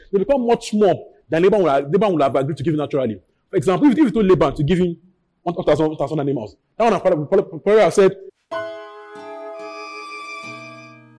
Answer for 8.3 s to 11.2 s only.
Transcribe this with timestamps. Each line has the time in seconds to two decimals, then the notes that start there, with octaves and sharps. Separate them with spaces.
8.51 E4 G#4 C6 F#6
9.15 D4 G5
9.59 D#4 D6 D#7
10.43 B2 A#3 D#4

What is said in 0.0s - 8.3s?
They'll become much more than Laban will, have, Laban will have agreed to give naturally. For example, if, you told Laban to give him 1,000 1,000 animals, that one probably have said,